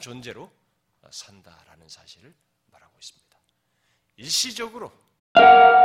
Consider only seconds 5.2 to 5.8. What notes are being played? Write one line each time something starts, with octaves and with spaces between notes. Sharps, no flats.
A#4 F5 F#5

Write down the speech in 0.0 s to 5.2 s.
존재로 산다라는 사실을 말하고 있습니다. 일시적으로